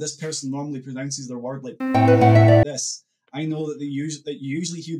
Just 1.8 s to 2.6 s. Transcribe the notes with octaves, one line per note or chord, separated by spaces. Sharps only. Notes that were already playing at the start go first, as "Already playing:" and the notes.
Already playing: C4
A2 G5
B4
A2 F#5
E5
D5